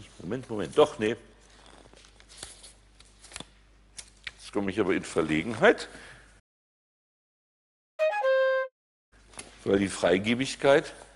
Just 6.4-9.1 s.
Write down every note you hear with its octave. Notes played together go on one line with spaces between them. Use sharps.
D#5
G#5
C5